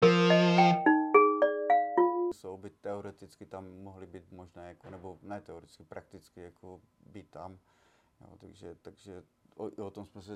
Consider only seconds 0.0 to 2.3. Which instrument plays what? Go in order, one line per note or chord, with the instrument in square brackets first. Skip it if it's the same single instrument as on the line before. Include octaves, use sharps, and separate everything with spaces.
[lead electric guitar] F3 [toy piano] A#4
[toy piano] D#5
G5
D#4
G#4
D5
F5
F4